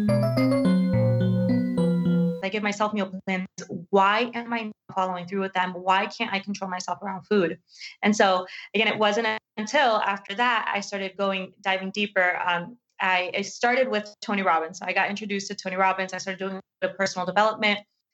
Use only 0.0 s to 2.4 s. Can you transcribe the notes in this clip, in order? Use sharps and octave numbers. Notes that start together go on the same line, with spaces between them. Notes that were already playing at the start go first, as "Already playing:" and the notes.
Already playing: G#3
B2 D5
E5
C4 D#5
C#5
F#3 C5
A#2
F#3
B3
F3 B4
F3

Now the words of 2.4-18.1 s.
I give myself meal plans. Why am I not following through with them? Why can't I control myself around food? And so, again, it wasn't until after that I started going diving deeper. Um, I, I, started with Tony Robbins. So I got introduced to Tony Robbins. I started doing the personal development.